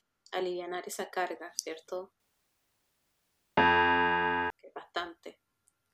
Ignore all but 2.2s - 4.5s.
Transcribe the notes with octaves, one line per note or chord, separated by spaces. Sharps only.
F2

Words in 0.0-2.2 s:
aliviar esa carga, ¿cierto?